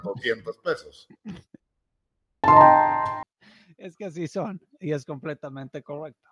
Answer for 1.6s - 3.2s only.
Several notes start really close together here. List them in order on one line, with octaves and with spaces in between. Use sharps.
A5 C6 D#5 A#5 G5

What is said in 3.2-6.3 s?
Es que así son, y es completamente correcto.